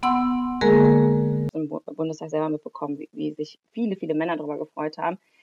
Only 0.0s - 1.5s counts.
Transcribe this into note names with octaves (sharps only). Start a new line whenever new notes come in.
B3 F#5 C6 E6
D3 G#3 A#3 G#4 A#4